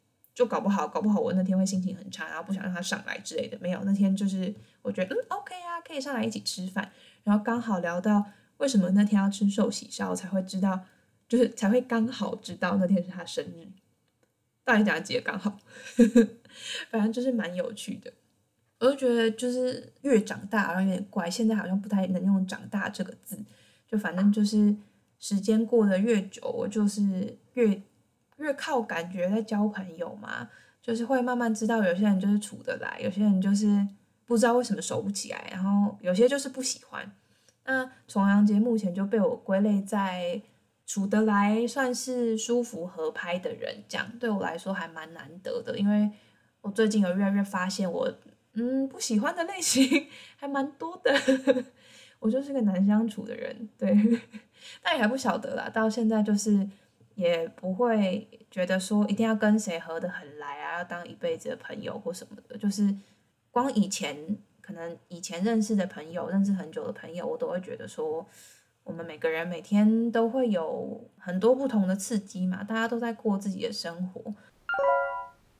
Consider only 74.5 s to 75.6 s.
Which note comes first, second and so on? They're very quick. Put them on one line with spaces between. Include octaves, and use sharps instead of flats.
F6 G5 C#5 B5 F5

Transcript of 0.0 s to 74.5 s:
就搞不好，搞不好我那天会心情很差，然后不想让他上来之类的。没有，那天就是我觉得嗯，OK 啊，可以上来一起吃饭。然后刚好聊到为什么那天要吃寿喜烧，才会知道，就是才会刚好知道那天是他生日。到底哪节刚好？反正就是蛮有趣的。我就觉得就是越长大，然后有点怪。现在好像不太能用“长大”这个字，就反正就是时间过得越久，我就是越越靠感觉在交朋友嘛。就是会慢慢知道，有些人就是处得来，有些人就是。不知道为什么熟不起来，然后有些就是不喜欢。那重阳节目前就被我归类在处得来、算是舒服合拍的人，这样对我来说还蛮难得的。因为我最近有越来越发现，我嗯不喜欢的类型 还蛮多的。我就是个难相处的人，对，但也还不晓得啦。到现在就是也不会觉得说一定要跟谁合得很来啊，要当一辈子的朋友或什么的，就是。光以前可能以前认识的朋友，认识很久的朋友，我都会觉得说，我们每个人每天都会有很多不同的刺激嘛，大家都在过自己的生活，